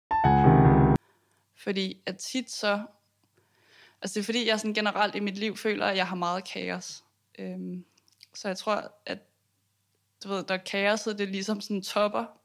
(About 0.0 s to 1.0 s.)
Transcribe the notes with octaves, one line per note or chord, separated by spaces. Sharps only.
A5
C#2 F#5 G#5
C3 D#3
C#2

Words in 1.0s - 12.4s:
Fordi at tit så, altså det er fordi, jeg sådan generelt i mit liv føler, at jeg har meget kaos. Øhm, så jeg tror, at du ved, der kaoset, det ligesom sådan topper,